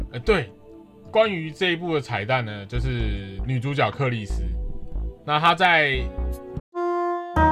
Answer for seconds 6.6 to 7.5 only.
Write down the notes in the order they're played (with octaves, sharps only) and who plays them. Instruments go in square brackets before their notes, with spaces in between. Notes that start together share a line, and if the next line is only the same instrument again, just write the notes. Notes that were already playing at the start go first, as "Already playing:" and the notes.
[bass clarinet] F4
[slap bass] D#2 A3 [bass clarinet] F#3 [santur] D#4